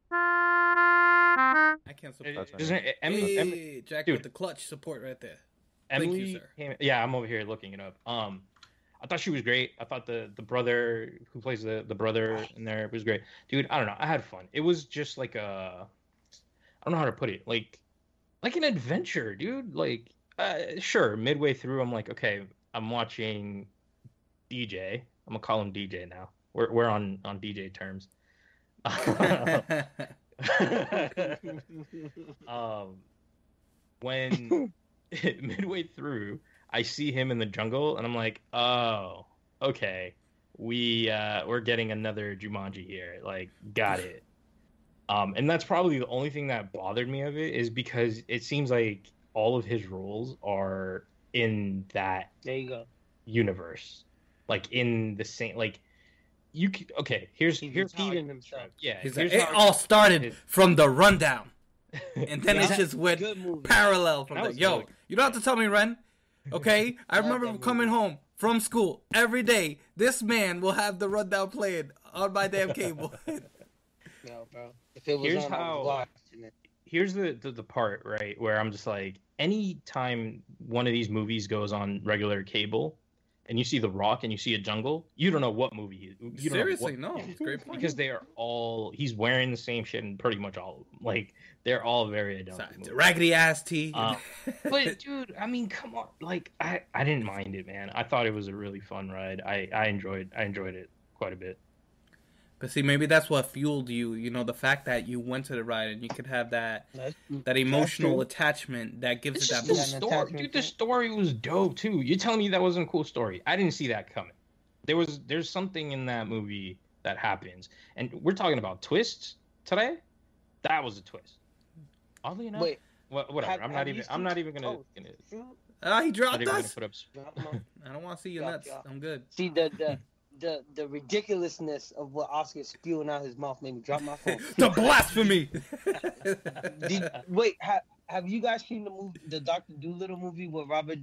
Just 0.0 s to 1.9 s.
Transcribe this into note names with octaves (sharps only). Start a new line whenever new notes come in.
F4
F4
C4
D#4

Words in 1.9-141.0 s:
I can't support. That's her Isn't it Emily? hey, Emily, Jack dude. with the clutch support right there. Thank you, sir. came- yeah, I'm over here looking it up. Um, I thought she was great. I thought the the brother who plays the the brother in there was great, dude. I don't know. I had fun. It was just like a, I don't know how to put it, like, like an adventure, dude. Like, uh, sure. Midway through, I'm like, okay, I'm watching DJ. I'm gonna call him DJ now. We're we're on on DJ terms. um, when midway through, I see him in the jungle, and I'm like, oh, okay, we uh, we're getting another Jumanji here. Like, got it. Um, and that's probably the only thing that bothered me of it is because it seems like all of his roles are in that There you go. universe, like in the same like. You can, okay? Here's He's here's how I himself. Yeah, He's here's like, it I all started it- from the rundown, and then it's just went parallel from That there. was Yo, good. you don't have to tell me, Ren. Okay, I remember coming movie. home from school every day. This man will have the rundown playing on my damn cable. No, bro. If it was Here's on, how- it. here's the, the the part right where I'm just like, anytime one of these movies goes on regular cable, and you see The Rock and you see a jungle, you don't know what movie. he- know Seriously, what- no, it's great point. because they are all he's wearing the same shit in pretty much all of them. Like they're all very movies. raggedy ass tee. Um, but dude, I mean, come on, like I I didn't mind it, man. I thought it was a really fun ride. I I enjoyed I enjoyed it quite a bit. But see, maybe that's what fueled you. You know, the fact that you went to the ride and you could have that That's, that emotional true. attachment that gives It's it that just the Yeah, boost. an story, dude. The story was dope too. You're telling me that wasn't a cool story? I didn't see that coming. There was there's something in that movie that happens, and we're talking about twists today. That was a twist. Oddly enough, Wait, wha- whatever. have- I'm not even. I'm not even gonna. oh, gonna shoot. Ah, he dropped even gonna us. put up. Drop 'em on. I don't want to see your Drop, nuts. drop. I'm good. See the the the the ridiculousness of what Oscar's spewing out his mouth made me drop my phone. the blasphemy. Did, wait, ha, have you guys seen the movie, the Doctor Dolittle movie with Robert